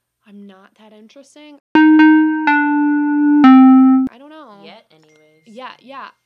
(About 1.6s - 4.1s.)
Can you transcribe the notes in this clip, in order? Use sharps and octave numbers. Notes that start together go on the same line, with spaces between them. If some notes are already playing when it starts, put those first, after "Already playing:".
D#4
D#4
D4
C4